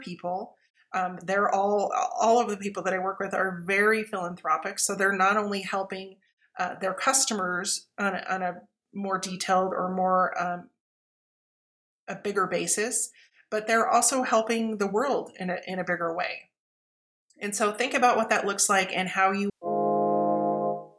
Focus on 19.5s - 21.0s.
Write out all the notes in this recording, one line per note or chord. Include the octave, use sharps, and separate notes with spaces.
D#3 G#3 D#4 F4 G#4 C5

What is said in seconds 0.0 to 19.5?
people um, they're all all of the people that I work with are very philanthropic, so they're not only helping uh, their customers on a, on a, more detailed or more um, a bigger basis, but they're also helping the world in a in a bigger way. And so think about what that looks like and how you